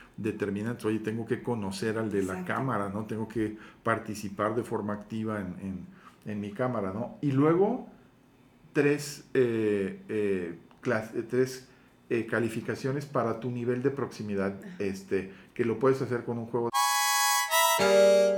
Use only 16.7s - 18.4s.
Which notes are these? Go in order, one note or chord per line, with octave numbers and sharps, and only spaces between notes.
G#5 B5 C#6
E5 A#5 B5
G3 A#3 G#4 F5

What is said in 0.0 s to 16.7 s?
determinantes. Oye, tengo que conocer al de la cámara, ¿no? Tengo que participar de forma activa en, en- en mi cámara, ¿no? Y luego, tres eh, eh, tres eh, calificaciones para tu nivel de proximidad, este, que lo puedes hacer con un juego